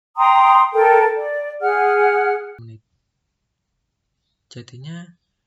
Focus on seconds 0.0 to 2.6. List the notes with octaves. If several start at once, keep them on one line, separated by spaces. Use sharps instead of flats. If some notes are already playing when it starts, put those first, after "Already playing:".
G5 A#5 C6 D#6
A4 A#4 G5
D5
G#4 F#5 F6